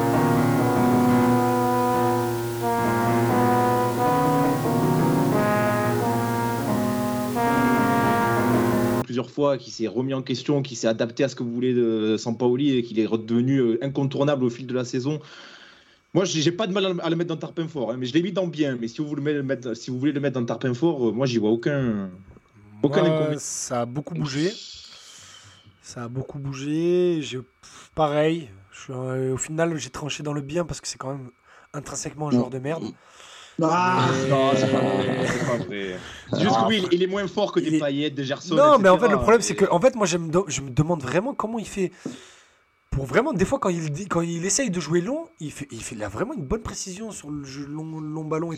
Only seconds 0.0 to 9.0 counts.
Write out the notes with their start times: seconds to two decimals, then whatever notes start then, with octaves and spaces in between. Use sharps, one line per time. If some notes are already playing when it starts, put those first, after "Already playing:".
Already playing: A#2 C#3 A#3
0.13 B2 D#3
0.36 A#2 C#3
0.58 B2 D#3 B3
0.76 G#2 B2
0.92 G#2
1.09 A#2
1.26 A#2
1.94 A#2
2.62 A#3
2.78 A#2
2.85 G#2
3.02 B2
3.07 A#2
3.29 G#2 B2 B3
3.97 C#3 B3
4.06 D#3
4.15 C#3
4.25 D#3
4.34 C#3
4.44 D#3
4.52 A#2 C#3
4.64 B2 D#3 A#3
4.82 D#3 F#3
4.98 C#3 E3
5.16 A#2 C#3
5.32 G#2 B2 G#3
5.49 A#2
5.67 G#2
5.83 A#2
6.01 A#2 A#3
6.58 C#3
6.67 G#2 B2 G#3
7.36 B2 A#3
7.47 C#3
7.56 B2
7.66 C#3
7.76 G#2 B2
8.00 A#2
8.04 G#2
8.20 A#2
8.37 G#2 B2
8.50 A#2
8.54 G#2
8.71 G#2 G#3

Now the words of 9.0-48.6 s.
plusieurs fois qu'il s'est remis en question, qu'il s'est adapté à ce que vous voulez de Sampaoli et qu'il est redevenu incontournable au fil de la saison. Moi, j'ai pas de mal à le mettre dans tarpin fort, hein, mais je l'ai mis dans bien. Mais si vous, voulez le mettre, si vous voulez le mettre dans tarpin fort, moi, j'y vois aucun, aucun inconvénient. Ça a beaucoup bougé. Ça a beaucoup bougé. J'ai pareil. Je au final, j'ai tranché dans le bien parce que c'est quand même intrinsèquement un joueur de merde. Ah, non, c'est pas vrai. Juste que oui, il est moins fort que des paillettes, des Gerson. Non, mais en fait, le problème, c'est que en fait, moi, je me, je me demande vraiment comment il fait. Pour vraiment, des fois, quand il, dit, quand il essaye de jouer long, il, fait, il, fait, il a vraiment une bonne précision sur le jeu long, long ballon et